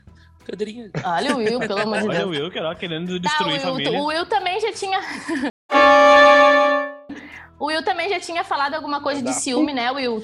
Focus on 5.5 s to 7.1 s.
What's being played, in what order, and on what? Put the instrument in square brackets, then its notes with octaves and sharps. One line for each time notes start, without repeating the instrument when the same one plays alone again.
[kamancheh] C#4 D5